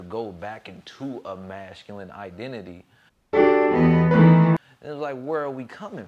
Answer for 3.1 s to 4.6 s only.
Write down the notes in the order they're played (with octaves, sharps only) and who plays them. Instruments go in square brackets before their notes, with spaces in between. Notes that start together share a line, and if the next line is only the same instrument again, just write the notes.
[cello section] D4 [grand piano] F#4 G4 A4
[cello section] E2 B3 D#5
[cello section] D#3 E3 A3 [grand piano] B4 F#6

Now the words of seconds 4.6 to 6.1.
it's like where are we coming